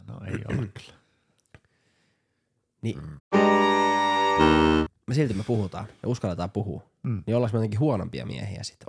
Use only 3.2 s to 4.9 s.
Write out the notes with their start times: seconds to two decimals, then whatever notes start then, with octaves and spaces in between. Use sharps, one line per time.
3.33 G2 G3 G#3 D5 D#5 A#5
4.38 D#2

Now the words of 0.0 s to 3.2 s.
No ei ole kyllä. Niin